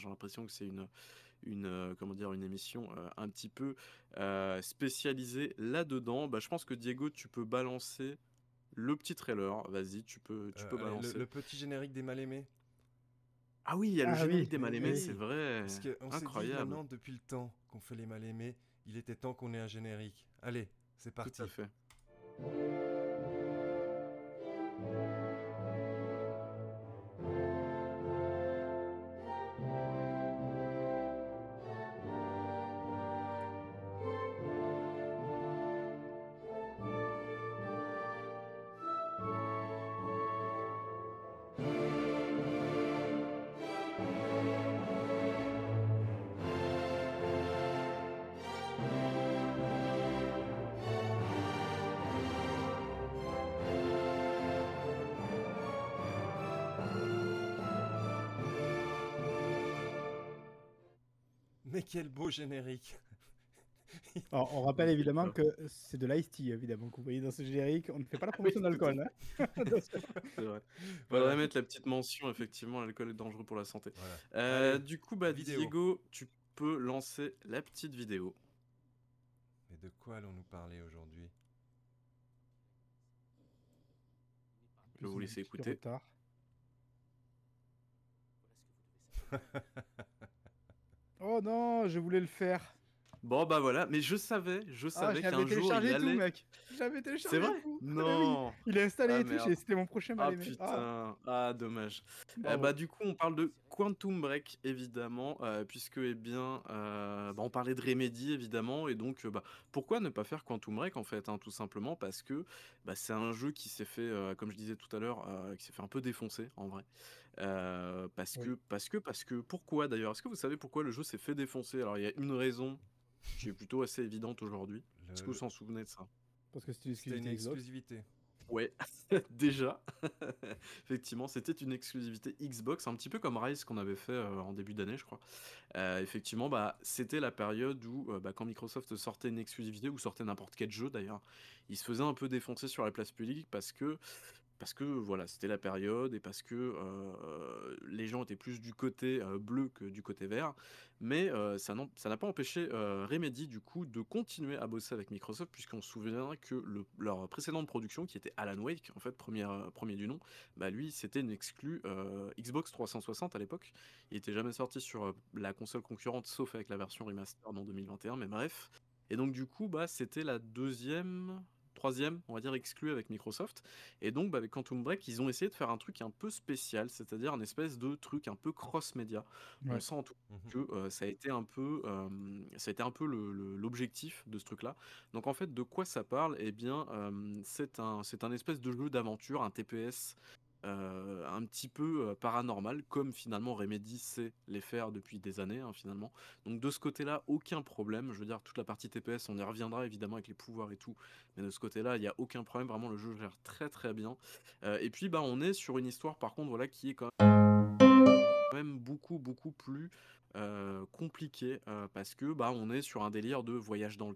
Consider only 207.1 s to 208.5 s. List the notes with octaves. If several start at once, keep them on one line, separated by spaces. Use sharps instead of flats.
G#2
C4
D5